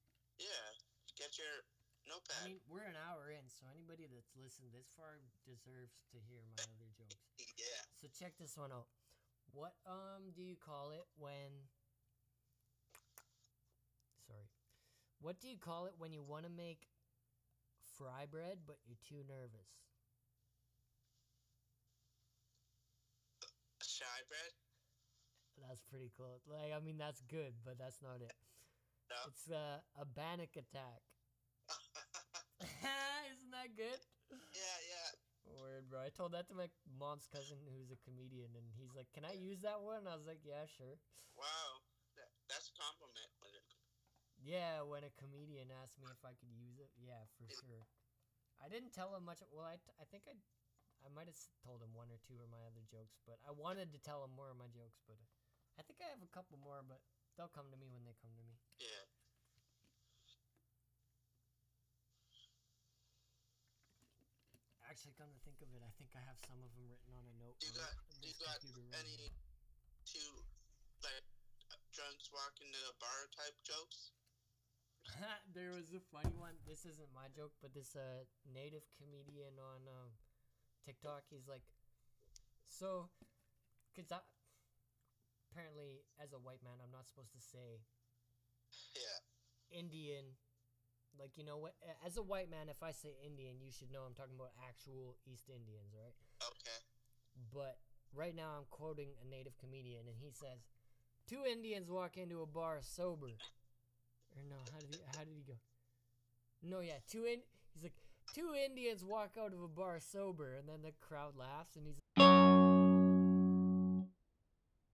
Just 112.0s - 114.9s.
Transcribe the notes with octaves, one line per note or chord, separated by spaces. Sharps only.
F#2 C#5